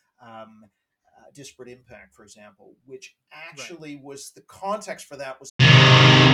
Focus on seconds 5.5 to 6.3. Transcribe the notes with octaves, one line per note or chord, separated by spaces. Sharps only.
C3 D#3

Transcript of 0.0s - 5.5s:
um, uh, disparate impact, for example, which actually right. was the context for that was